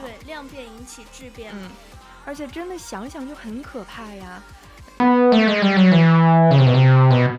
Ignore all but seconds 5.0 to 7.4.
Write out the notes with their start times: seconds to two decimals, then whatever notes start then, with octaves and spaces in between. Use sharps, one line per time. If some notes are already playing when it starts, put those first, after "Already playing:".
Already playing: B3
5.32 A3
5.47 G#3
5.62 G3
5.77 F#3
5.92 E3
6.51 C#3
6.58 C3
6.66 B2
6.74 C3
7.10 B2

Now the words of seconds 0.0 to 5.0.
对，量变引起质变。嗯，而且真的想想就很可怕呀。